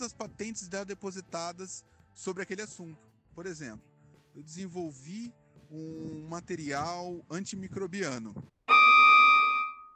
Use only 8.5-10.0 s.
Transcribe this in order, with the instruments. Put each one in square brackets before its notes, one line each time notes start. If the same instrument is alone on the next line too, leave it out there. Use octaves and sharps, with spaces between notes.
[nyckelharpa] D6 D#6